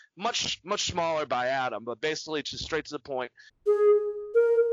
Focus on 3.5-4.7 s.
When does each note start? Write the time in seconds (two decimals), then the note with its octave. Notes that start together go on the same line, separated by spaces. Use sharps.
3.67 G#4
4.35 A#4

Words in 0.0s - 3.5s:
Much, much smaller by Adam, but basically just straight to the point.